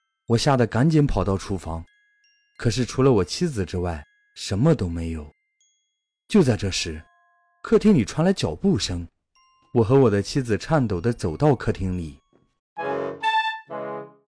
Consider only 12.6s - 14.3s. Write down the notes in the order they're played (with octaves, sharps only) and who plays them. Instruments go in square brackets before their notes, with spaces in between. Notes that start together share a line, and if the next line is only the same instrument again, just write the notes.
[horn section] F#2 C#3 E3 G#3 G#5
A5
C#3 E3 G#3